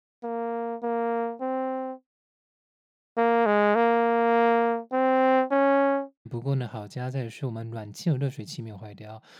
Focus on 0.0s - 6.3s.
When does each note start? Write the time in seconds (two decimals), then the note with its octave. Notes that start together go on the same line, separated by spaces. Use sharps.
0.23 A#3
0.83 A#3
1.41 C4
3.17 A#3
3.46 G#3
3.75 A#3
4.92 C4
5.51 C#4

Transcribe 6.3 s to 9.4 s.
不过呢好家在是我们暖气有热水器没有坏掉，